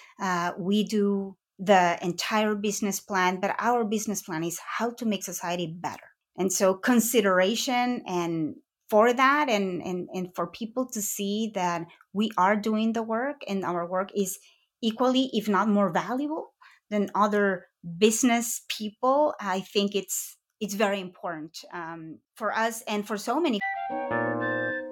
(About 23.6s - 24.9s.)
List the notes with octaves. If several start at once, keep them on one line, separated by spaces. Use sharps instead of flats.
G5 B6
F5
B3 D#4 C#5
A#2 A6
C5
G6 A6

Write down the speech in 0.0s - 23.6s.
Uh, we do the entire business plan, but our business plan is how to make society better. And so consideration and for that and, and, and for people to see that we are doing the work and our work is equally, if not more valuable than other business people, I think it's it's very important um, for us and for so many